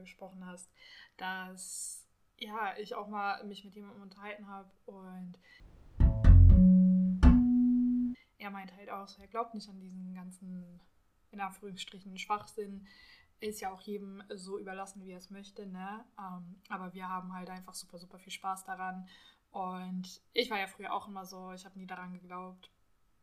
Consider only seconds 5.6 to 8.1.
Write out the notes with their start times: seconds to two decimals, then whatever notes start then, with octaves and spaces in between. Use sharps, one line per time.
6.00 A2
6.24 F1
6.49 F#3
7.23 B3